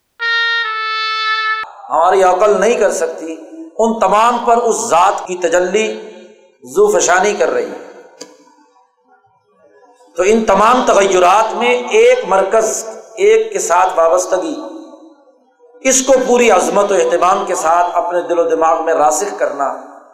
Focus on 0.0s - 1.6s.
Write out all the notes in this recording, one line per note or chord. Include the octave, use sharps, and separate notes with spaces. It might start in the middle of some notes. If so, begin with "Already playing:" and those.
A#4
A4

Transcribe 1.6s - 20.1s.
ہماری عقل نہیں کر سکتی، ان تمام پر اس ذات کی تجلی زو فشانی کر رہی ہے۔ تو ان تمام تغیرات میں ایک مرکز، ایک کے ساتھ وابستگی۔ اس کو پوری عظمت و اہتمام کے ساتھ اپنے دل و دماغ میں راسخ کرنا